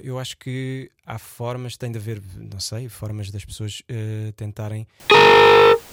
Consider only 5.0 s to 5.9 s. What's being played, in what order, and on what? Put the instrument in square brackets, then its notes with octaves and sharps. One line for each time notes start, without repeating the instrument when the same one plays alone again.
[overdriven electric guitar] G#4 A#4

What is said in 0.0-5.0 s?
Eu acho que há formas, tem de haver, não sei, formas das pessoas uh, tentarem